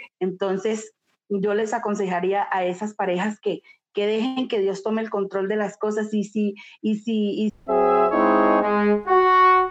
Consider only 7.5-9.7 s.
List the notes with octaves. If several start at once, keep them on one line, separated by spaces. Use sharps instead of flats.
F#3 C4 G#4 C5 E5
G#3 C4 D#4 E4 G#4 C#5
G#3
F#4